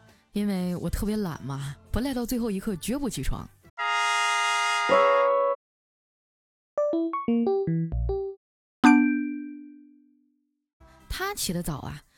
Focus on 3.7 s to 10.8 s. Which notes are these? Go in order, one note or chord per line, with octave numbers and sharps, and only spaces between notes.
G#4 F5 A#5
B4 C#5 E5
D5
E4
C#6
A#3
G4
E3
A#1
G4
B3 D4 G6 D7